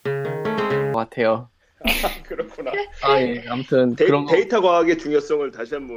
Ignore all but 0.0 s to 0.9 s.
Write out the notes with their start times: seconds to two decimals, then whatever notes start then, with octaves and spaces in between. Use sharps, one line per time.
0.05 C#3
0.25 D#3
0.45 A3 C#4
0.57 G#3 C4
0.70 C#3